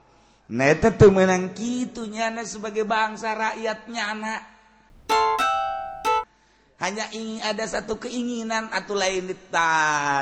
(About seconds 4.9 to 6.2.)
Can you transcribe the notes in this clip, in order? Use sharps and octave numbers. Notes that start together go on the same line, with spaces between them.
A4 C#5 F5 C6
E5 F#5 G5
A4 B4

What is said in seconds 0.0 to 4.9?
Nah itu tuh menang gitu nyana sebagai bangsa rakyat nyana.